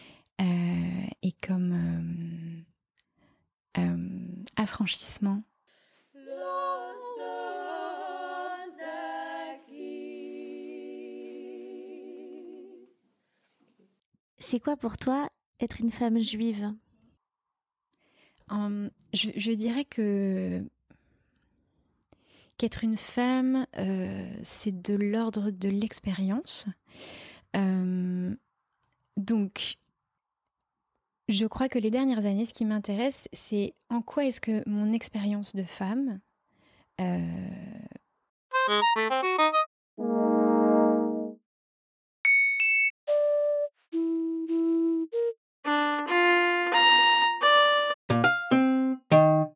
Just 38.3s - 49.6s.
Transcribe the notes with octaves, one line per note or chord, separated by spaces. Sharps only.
C5
G#3
A#5
A3
C4
F#4
D#4
D#5
G#3 A#3 D#4
C#7
E7
D5
E4
E4
A#4
D4
F4
A#5
D5
A#2
F5
C4
D#3